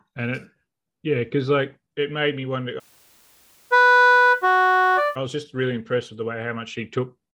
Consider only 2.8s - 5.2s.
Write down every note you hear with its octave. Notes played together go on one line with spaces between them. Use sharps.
B4
F#4
D5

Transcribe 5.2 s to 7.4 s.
I was just really impressed with the way how much he took